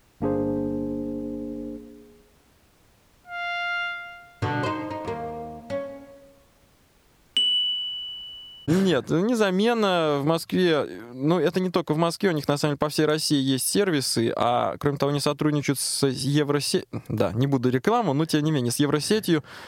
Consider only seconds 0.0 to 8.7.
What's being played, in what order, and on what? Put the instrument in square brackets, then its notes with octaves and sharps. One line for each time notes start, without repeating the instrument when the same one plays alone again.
[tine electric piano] G1 A#3 D4 G#4 C5
[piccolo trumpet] F5
[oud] B2 D3 D4
D#4 C5
D#4
D#2 A#3
C#4
[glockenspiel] F#7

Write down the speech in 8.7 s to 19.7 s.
Нет, не замена. В Москве, ну, это не только в Москве, у них, на самом деле, по всей России есть сервисы, а, кроме того, они сотрудничают с Евросетью, да, не буду рекламу, но, тем не менее, с Евросетью,